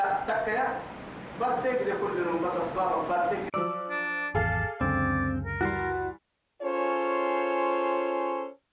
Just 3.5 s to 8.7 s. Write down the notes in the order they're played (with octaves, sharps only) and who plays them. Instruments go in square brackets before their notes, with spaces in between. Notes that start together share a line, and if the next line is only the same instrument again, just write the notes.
[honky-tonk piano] F3 F#3 E6 [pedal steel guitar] D5
[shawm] D4
[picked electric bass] G#1 E2 [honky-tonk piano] G#4 A4 F5 [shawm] A5
[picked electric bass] C#2 F#2 D3 [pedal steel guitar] C4 [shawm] D5
[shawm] A#4
[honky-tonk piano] E3 G3 [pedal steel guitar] F#4 C6
[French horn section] C#4 F4 G#4 A4 C5 C#5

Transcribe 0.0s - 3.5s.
يا تكيا برتيه كده كل بس أسباب برتيه